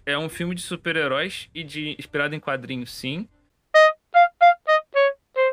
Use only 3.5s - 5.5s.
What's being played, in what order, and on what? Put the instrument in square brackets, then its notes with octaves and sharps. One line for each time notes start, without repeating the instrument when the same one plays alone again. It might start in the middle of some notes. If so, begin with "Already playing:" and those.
[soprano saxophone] D#5
F5
F5
D#5
C#5
C5